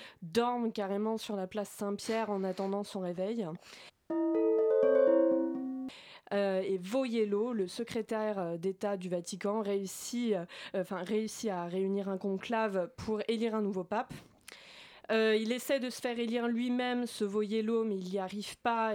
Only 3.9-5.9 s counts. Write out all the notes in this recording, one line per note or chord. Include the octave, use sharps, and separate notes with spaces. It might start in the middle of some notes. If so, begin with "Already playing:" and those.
E4 D#5
A4
A4 D#5
C5
C4 C#5
C5
E4
C4
C4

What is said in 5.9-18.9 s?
Euh, et Voyello, le secrétaire euh, d'État du Vatican, réussit, enfin, réussit à réunir un conclave pour élire un nouveau pape. Euh, il essaie de se faire élire lui-même ce Voyello, mais il n'y arrive pas.